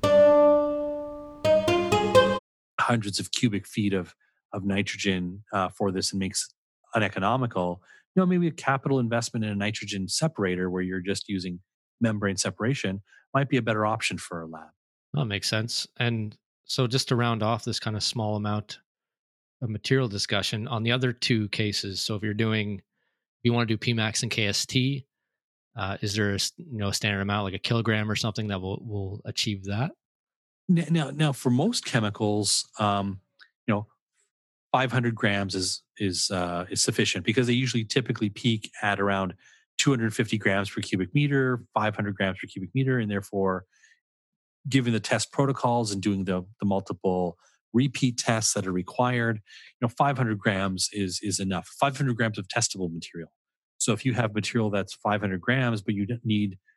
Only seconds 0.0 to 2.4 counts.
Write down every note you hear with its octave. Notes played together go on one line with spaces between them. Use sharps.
D4
D#4
F4
G#4
C5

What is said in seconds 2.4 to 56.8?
hundreds of cubic feet of, of nitrogen uh, for this and makes uneconomical. You know, maybe a capital investment in a nitrogen separator where you're just using membrane separation might be a better option for a lab. That makes sense. And so just to round off this kind of small amount of material discussion on the other two cases, so if you're doing you want to do Pmax and KST, uh, is there a you know a standard amount like a kilogram or something that will will achieve that? Now, now for most chemicals, um, you know, 500 grams is is uh, is sufficient because they usually typically peak at around 250 grams per cubic meter, 500 grams per cubic meter, and therefore, given the test protocols and doing the the multiple repeat tests that are required. You know, 500 grams is is enough. 500 grams of testable material. So if you have material that's 500 grams, but you need